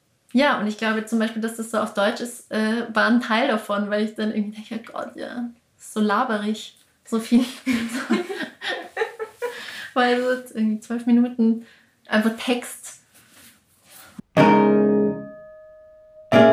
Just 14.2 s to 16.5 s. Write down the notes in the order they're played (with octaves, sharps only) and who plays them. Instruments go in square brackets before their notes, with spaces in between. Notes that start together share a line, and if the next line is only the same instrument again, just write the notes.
[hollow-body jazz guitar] E2 C#3 G#3 D#4 A#4 [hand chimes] D#5
[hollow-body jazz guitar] A#2 A#3 C#4 G#4 [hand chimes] E5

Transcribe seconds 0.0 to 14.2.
ja, und ich glaube zum Beispiel, dass das so auf Deutsch ist, äh, war ein Teil davon, weil ich dann irgendwie denke, oh Gott, ja, so laberig so viel. Weil so irgendwie zwölf Minuten einfach Text.